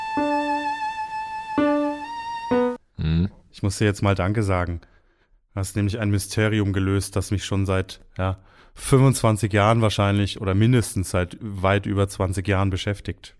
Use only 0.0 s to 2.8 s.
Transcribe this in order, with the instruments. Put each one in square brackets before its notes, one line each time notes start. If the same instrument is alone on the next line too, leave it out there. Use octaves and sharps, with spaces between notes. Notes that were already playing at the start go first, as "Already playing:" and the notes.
Already playing: [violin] A5
[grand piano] D4
[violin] A5
[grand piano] D4
[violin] A#5
[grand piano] B3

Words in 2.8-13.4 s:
Hm. Ich muss dir jetzt mal Danke sagen. Hast nämlich ein Mysterium gelöst, das mich schon seit ja, 25 Jahren wahrscheinlich oder mindestens seit weit über 20 Jahren beschäftigt.